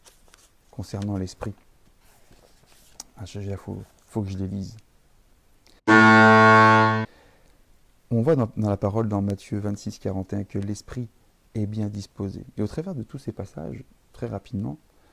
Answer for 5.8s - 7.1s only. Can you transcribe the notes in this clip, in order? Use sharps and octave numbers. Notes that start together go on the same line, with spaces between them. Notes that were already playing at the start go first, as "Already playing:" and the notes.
A2